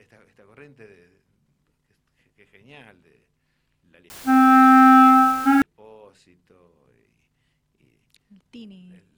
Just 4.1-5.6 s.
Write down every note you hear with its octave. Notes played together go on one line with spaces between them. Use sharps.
C4
C#4